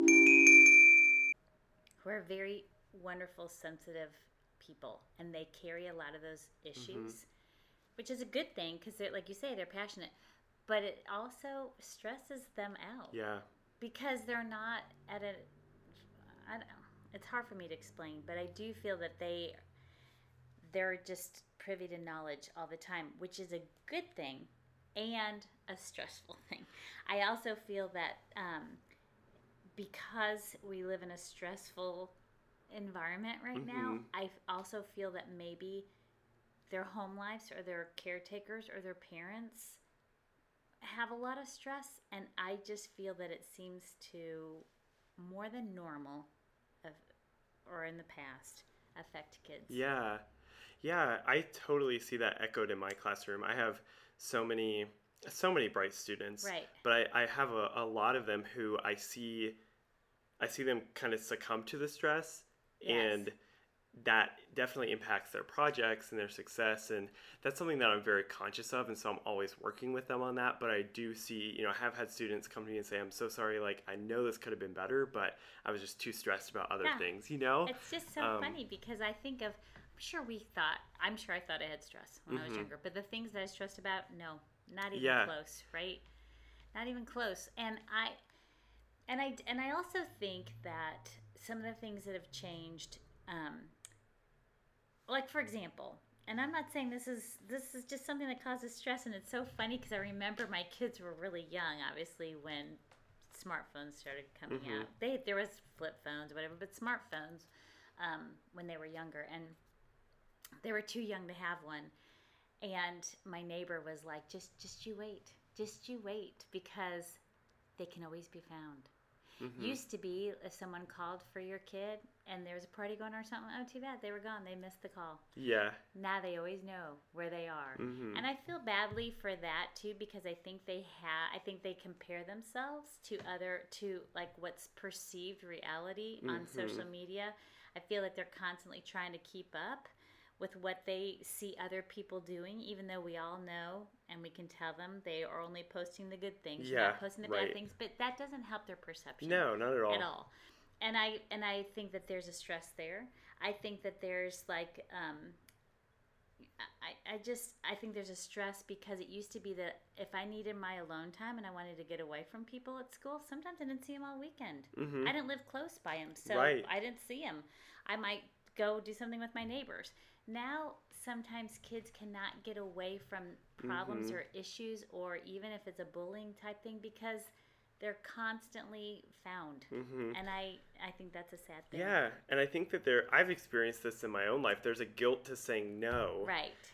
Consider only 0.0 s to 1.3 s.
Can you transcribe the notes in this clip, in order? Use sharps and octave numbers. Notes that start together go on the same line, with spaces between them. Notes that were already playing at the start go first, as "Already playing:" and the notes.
Already playing: C#4 E4 G4
D7
D#7
D7
D7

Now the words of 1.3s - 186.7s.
who are very wonderful sensitive people and they carry a lot of those issues mm-hmm. which is a good thing because they're like you say they're passionate but it also stresses them out Yeah. because they're not at a I don't know. It's hard for me to explain, but I do feel that they they're just privy to knowledge all the time, which is a good thing and a stressful thing. I also feel that um, because we live in a stressful environment right now, I also feel that maybe their home lives or their caretakers or their parents have a lot of stress and i just feel that it seems to more than normal or in the past affect kids Yeah. Yeah, I totally see that echoed in my classroom. I have so many so many bright students. Right. But I, I have a, a lot of them who I see I see them kind of succumb to the stress Yes. and that definitely impacts their projects and their success and that's something that I'm very conscious of and so I'm always working with them on that but I do see you know I have had students come to me and say I'm so sorry like I know this could have been better but I was just too stressed about other Yeah. things you know it's just so Um, funny because i think of i'm sure we thought i'm sure i thought i had stress when i was younger but the things that i stressed about no not even Mm-hmm. Yeah. close right not even close and i and I and I also think that some of the things that have changed, um, like for example, and I'm not saying this is this is just something that causes stress, and it's so funny because I remember my kids were really young, obviously when smartphones started coming Mm-hmm. out. They there was flip phones or whatever, but smartphones um, when they were younger, and they were too young to have one. And my neighbor was like, "Just just you wait, just you wait, because they can always be found." Mm-hmm. Used to be if someone called for your kid and there was a party going on or something, oh, too bad, they were gone, they missed the call Yeah. now they always know where they are Mm-hmm. and i feel badly for that too because i think they have i think they compare themselves to other to like what's perceived reality Mm-hmm. on social media i feel like they're constantly trying to keep up with what they see other people doing even though we all know and we can tell them they are only posting the good things Yeah, not posting the right. bad things but that doesn't help their perception No, not at all. at all. And I and I think that there's a stress there. I think that there's like um, I, I just I think there's a stress because it used to be that if I needed my alone time and I wanted to get away from people at school, sometimes I didn't see them all weekend. I didn't live close by them, so Mm-hmm. Right. I didn't see them. I might go do something with my neighbors. Now, sometimes kids cannot get away from problems Mm-hmm. or issues, or even if it's a bullying type thing, because they're constantly found. And I, I think that's a sad thing. Mm-hmm. Yeah, and I think that there I've experienced this in my own life. There's a guilt to saying no Right.